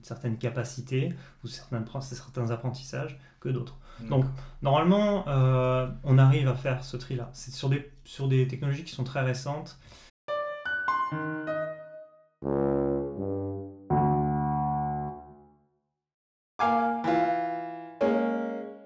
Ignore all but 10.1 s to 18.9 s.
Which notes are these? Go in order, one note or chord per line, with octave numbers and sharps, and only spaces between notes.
D5
F#6
C6
D#3
D#5
C#2
G2
D2
A#3 F5 G#5 D6
E3 F4
G#3 A#3 C#4